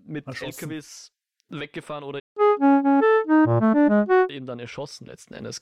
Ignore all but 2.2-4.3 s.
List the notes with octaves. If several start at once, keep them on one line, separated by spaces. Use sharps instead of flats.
G#4
C#4
C#4
A4
D#4
A#2
A3
D4
G#3
F#4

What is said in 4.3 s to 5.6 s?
eben dann erschossen letzten Endes,